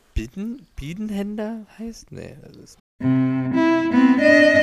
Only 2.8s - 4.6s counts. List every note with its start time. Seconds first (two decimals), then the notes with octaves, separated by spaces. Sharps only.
3.01 C3
3.55 E4
3.92 B3 C4
4.20 D4 D#5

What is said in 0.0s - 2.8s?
Bieden, Biedenhänder heißt? Nee, das ist